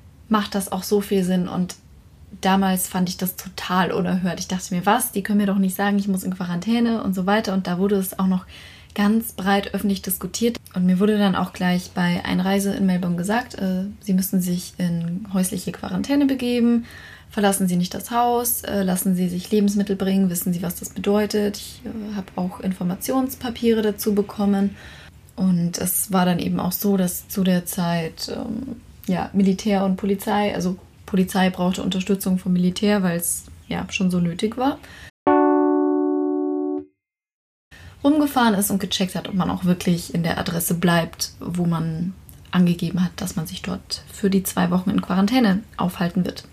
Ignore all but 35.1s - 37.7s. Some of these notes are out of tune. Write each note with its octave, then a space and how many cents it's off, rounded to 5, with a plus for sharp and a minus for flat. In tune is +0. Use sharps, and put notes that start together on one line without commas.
D4 +0 F#4 +0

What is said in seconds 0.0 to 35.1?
macht das auch so viel Sinn und damals fand ich das total unerhört. Ich dachte mir, was, die können mir doch nicht sagen, ich muss in Quarantäne und so weiter. Und da wurde es auch noch ganz breit öffentlich diskutiert. Und mir wurde dann auch gleich bei Einreise in Melbourne gesagt, äh, sie müssen sich in häusliche Quarantäne begeben, verlassen Sie nicht das Haus, äh, lassen Sie sich Lebensmittel bringen, wissen Sie, was das bedeutet. Ich äh, habe auch Informationspapiere dazu bekommen. Und es war dann eben auch so, dass zu der Zeit ähm, ja, Militär und Polizei, also Polizei brauchte Unterstützung vom Militär, weil es ja schon so nötig war